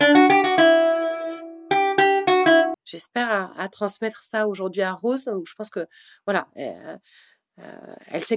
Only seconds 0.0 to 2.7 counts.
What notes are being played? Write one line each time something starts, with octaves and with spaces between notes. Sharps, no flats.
D4
F#4
G4
F#4
E4
G4
G4
F#4
E4